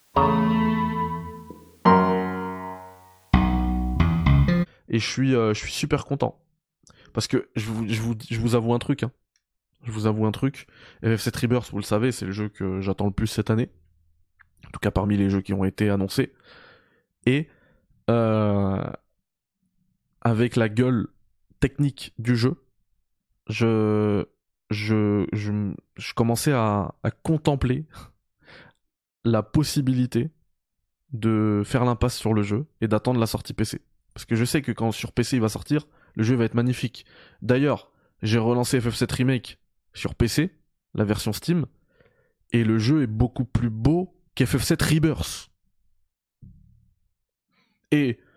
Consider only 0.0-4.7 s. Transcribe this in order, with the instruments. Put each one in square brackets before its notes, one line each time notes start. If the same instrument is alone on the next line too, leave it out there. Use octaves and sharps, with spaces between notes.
[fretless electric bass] E2 [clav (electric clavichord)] C#3 A#5 [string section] A3 [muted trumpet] B5
[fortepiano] F#2 A#4 C6
[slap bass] B1
E2
C#2
F3